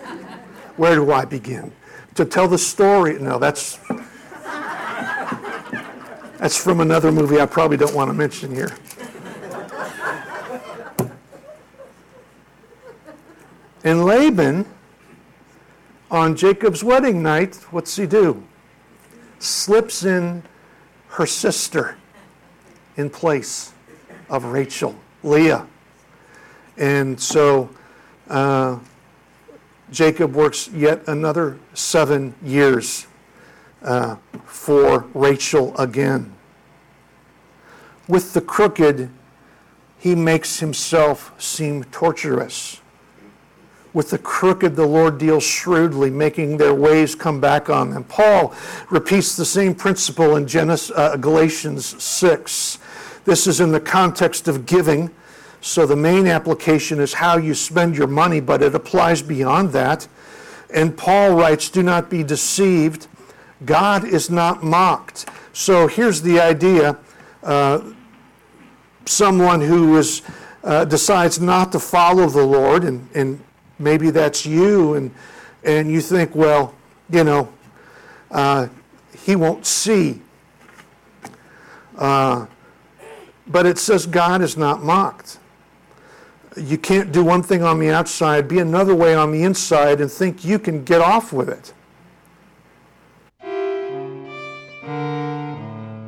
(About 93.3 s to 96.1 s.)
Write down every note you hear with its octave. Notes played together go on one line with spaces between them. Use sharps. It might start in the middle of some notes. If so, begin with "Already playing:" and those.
E4 F4 G4
C#3
D5
D3 A#4
A2